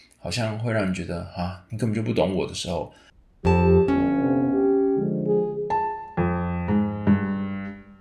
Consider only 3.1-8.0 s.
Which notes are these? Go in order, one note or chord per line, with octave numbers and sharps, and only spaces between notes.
F2 F3 G4 A5
G1 C#4
C3
G4
D3 F3 G#3
G#4
A5
F2
G#2
G2